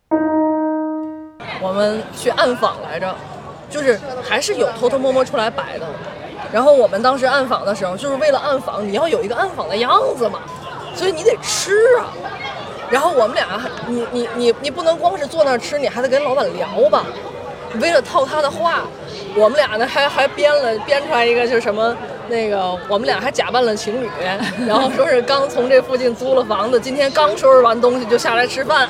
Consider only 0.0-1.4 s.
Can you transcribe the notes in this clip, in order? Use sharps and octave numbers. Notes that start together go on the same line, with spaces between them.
D#4